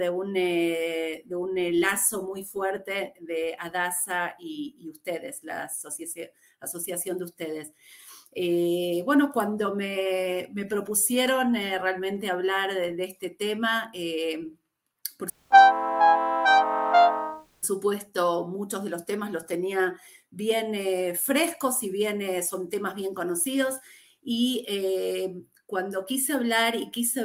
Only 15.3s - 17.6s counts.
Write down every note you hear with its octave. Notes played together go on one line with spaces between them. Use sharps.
A3 C4 E4 G5
G#5
A3 C4 D#4 G5
F5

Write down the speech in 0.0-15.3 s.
de un, de un lazo muy fuerte de Adasa y, ustedes, la asociación, de ustedes. bueno, cuando me, propusieron realmente hablar de este tema, por